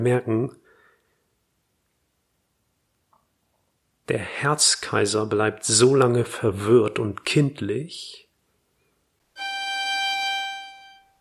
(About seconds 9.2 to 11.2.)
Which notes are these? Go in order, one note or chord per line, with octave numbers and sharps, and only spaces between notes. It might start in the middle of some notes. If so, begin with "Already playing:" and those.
G5 G6